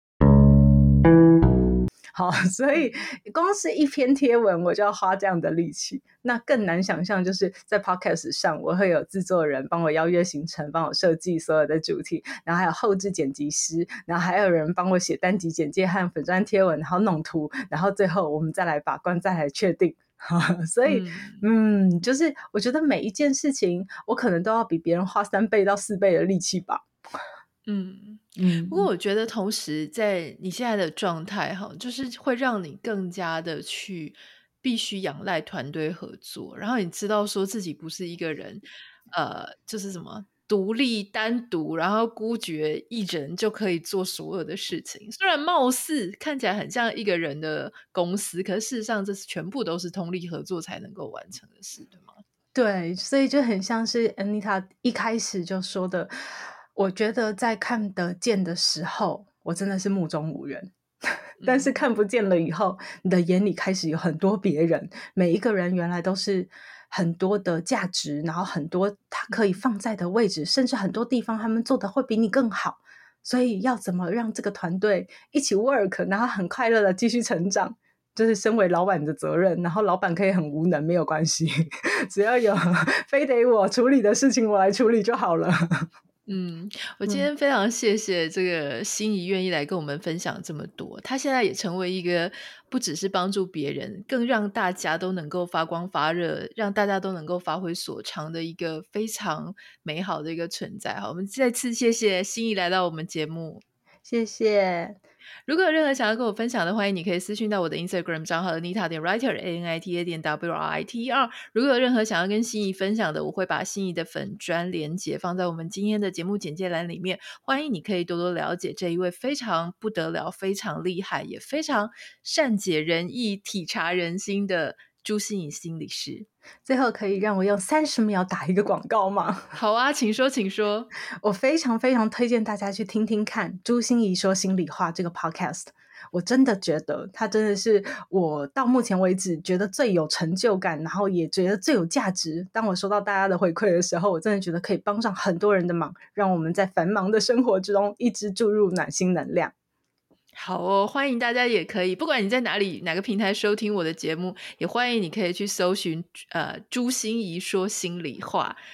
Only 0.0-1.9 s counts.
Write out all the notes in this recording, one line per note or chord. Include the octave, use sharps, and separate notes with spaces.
C#2
E3
B1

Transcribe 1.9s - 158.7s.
好，所以光是一篇贴文，我就要花这样的力气。那更难想象，就是在 Podcast 上，我会有制作人帮我邀约行程，帮我设计所有的主题，然后还有后置剪辑师，然后还有人帮我写单集简介和粉砖贴文，然后弄图，然后最后我们再来把关，再来确定。所以，嗯，嗯，就是我觉得每一件事情，我可能都要比别人花三倍到四倍的力气吧。嗯嗯，不过我觉得同时在你现在的状态哈，就是会让你更加的去必须仰赖团队合作，然后你知道说自己不是一个人，呃，就是什么独立单独，然后孤绝一人就可以做所有的事情。虽然貌似看起来很像一个人的公司，可是事实上这是全部都是通力合作才能够完成的事，对吗？对，所以就很像是 Anita 一开始就说的。我觉得在看得见的时候，我真的是目中无人；但是看不见了以后，你的眼里开始有很多别人。每一个人原来都是很多的价值，然后很多他可以放在的位置，甚至很多地方他们做的会比你更好。所以要怎么让这个团队一起 work，然后很快乐的继续成长？就是身为老板的责任，然后老板可以很无能没有关系，只要有非得我处理的事情，我来处理就好了。嗯，我今天非常谢谢这个心仪愿意来跟我们分享这么多。他现在也成为一个不只是帮助别人，更让大家都能够发光发热，让大家都能够发挥所长的一个非常美好的一个存在。好，我们再次谢谢心仪来到我们节目，谢谢。如果有任何想要跟我分享的，欢迎你可以私讯到我的 Instagram 账号 Anita 点 Writer A N I T A 点 W R I T E R。如果有任何想要跟心怡分享的，我会把心怡的粉专连接放在我们今天的节目简介栏里面。欢迎你可以多多了解这一位非常不得了、非常厉害、也非常善解人意、体察人心的。朱心怡心理师，最后可以让我用三十秒打一个广告吗？好啊，请说，请说。我非常非常推荐大家去听听看《朱心怡说心里话》这个 podcast。我真的觉得它真的是我到目前为止觉得最有成就感，然后也觉得最有价值。当我收到大家的回馈的时候，我真的觉得可以帮上很多人的忙，让我们在繁忙的生活之中一直注入暖心能量。好哦，欢迎大家也可以，不管你在哪里哪个平台收听我的节目，也欢迎你可以去搜寻呃朱心怡说心里话，